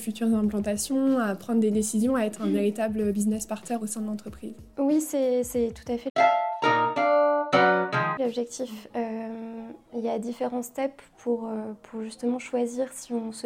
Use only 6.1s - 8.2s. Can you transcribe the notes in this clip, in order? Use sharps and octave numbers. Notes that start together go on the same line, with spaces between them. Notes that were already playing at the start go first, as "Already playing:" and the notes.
E5 F5 A5
A#2 D#4 A#4 A#5
D4 F5
F#3 C#4 B4 D5 F#5 A#5
D#3 F3 G#3